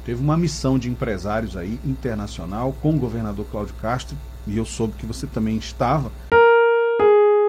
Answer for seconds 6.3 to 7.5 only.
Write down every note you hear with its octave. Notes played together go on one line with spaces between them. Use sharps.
A#4
G#4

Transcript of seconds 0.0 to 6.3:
Teve uma missão de empresários aí, internacional, com o governador Cláudio Castro, e eu soube que você também estava,